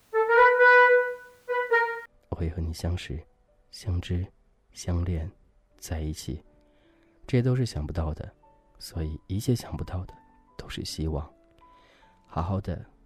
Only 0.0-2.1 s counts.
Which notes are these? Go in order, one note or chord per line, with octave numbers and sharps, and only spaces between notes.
A4
A#4
B4
B4
B4
A#4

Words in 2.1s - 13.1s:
我会和你相识、相知、相恋在一起，这些都是想不到的。所以一切想不到的都是希望。好好的，